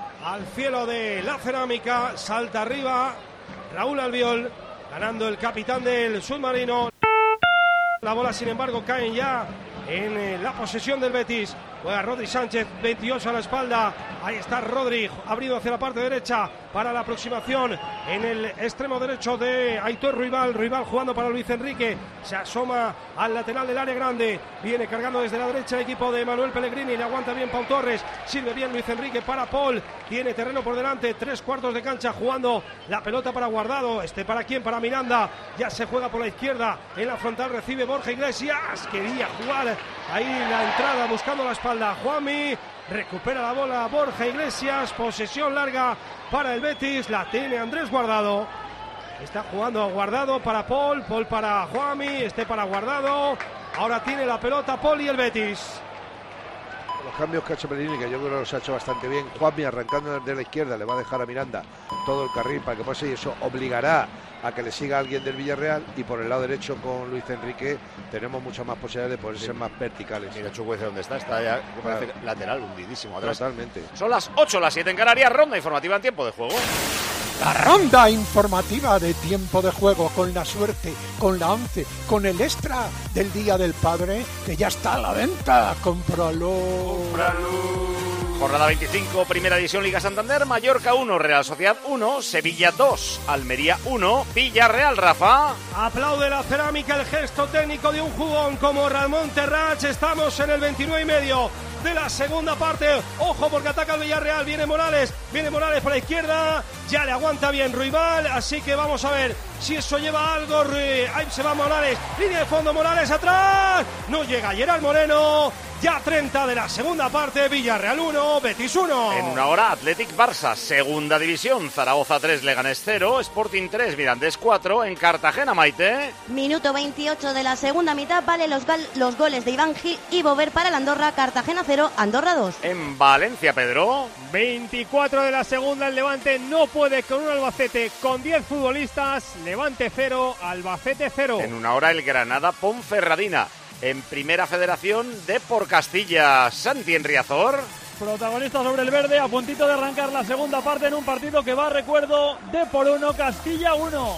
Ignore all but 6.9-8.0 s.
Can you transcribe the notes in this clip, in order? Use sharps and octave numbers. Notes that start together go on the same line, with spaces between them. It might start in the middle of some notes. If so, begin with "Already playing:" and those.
A4
F5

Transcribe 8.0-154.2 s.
La bola, sin embargo, cae ya en eh, la posesión del Betis. Juega Rodri Sánchez, 28 a la espalda. Ahí está Rodri, abrido hacia la parte derecha para la aproximación en el extremo derecho de Aitor Ruibal. Ruibal jugando para Luis Enrique. Se asoma al lateral del área grande. Viene cargando desde la derecha el equipo de Manuel Pellegrini. Le aguanta bien Pau Torres. Sirve bien Luis Enrique para Paul. Tiene terreno por delante. Tres cuartos de cancha jugando la pelota para Guardado. Este para quién? Para Miranda. Ya se juega por la izquierda. En la frontal recibe Borja Iglesias. Quería jugar ahí la entrada buscando la espalda. Juanmi. Recupera la bola Borja Iglesias. Posesión larga para el Betis. La tiene Andrés Guardado. Está jugando a Guardado para Paul. Paul para Juanmi. Este para Guardado. Ahora tiene la pelota Paul y el Betis. Los cambios que ha hecho Pellegrini, que yo creo que los ha hecho bastante bien. Juanmi arrancando desde la izquierda, le va a dejar a Miranda todo el carril para que pase y eso obligará a que le siga alguien del Villarreal y por el lado derecho con Luis Enrique tenemos muchas más posibilidades de poder ser más verticales. Mira Chukwueze dónde está, está ya lateral, hundidísimo atrás. Totalmente. Son las 8, las 7 en Canarias, ronda informativa en tiempo de juego. La ronda informativa de tiempo de juego con la suerte, con la once, con el extra del Día del Padre, que ya está a la venta. Cómpralo. Jornada 25, Primera División Liga Santander, Mallorca 1, Real Sociedad 1, Sevilla 2, Almería 1, Villarreal, Rafa. Aplaude la cerámica el gesto técnico de un jugón como Ramón Terrach. Estamos en el 29 y medio de la segunda parte. Ojo porque ataca el Villarreal. Viene Morales, viene Morales por la izquierda. Ya le aguanta bien Ruibal. Así que vamos a ver si eso lleva algo. Ahí se va Morales. Línea de fondo Morales atrás. No llega Gerard Moreno. Ya 30 de la segunda parte. Villarreal 1, Betis 1. En una hora, Athletic Barça, Segunda División, Zaragoza 3, Leganés 0, Sporting 3, Mirandés 4, en Cartagena, Maite. Minuto 28 de la segunda mitad, vale los, los goles de Iván Gil y Bover para el Andorra, Cartagena 0, Andorra 2. En Valencia, Pedro. 24 de la segunda, el Levante no puede con un Albacete con 10 futbolistas. Levante 0, Albacete 0. En una hora, el Granada Ponferradina. En Primera Federación de por Castilla, Santi Enriazor. Protagonista sobre el verde, a puntito de arrancar la segunda parte en un partido que va, recuerdo, de por uno, Castilla 1.